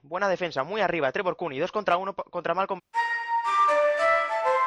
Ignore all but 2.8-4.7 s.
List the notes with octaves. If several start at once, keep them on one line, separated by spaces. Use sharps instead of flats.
A#5
D6
D5
E5
A5
C5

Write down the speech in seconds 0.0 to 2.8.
Buena defensa, muy arriba. Trevor Cooney, 2 contra 1 contra Malcolm